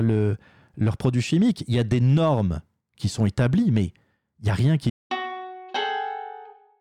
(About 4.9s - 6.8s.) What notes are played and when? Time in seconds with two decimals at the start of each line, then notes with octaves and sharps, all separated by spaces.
5.11 F#4
5.74 G#4 A4 F#5 G5